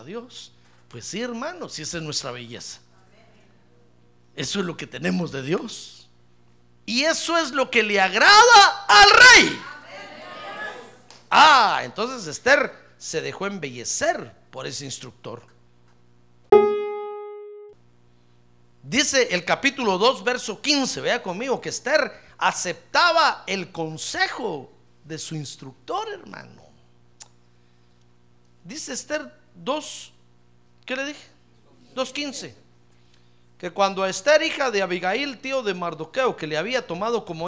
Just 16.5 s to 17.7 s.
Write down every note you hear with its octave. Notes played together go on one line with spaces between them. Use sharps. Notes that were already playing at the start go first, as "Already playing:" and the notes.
G#4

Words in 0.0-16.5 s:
Dios. Pues sí, hermano, si esa es nuestra belleza. Eso es lo que tenemos de Dios. Y eso es lo que le agrada al rey. Ah, entonces Esther se dejó embellecer por ese instructor.